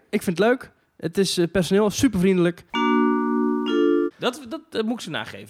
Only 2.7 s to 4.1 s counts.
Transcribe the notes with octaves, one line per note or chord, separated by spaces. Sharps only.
A#3 D4 F#4
D4 F4 A4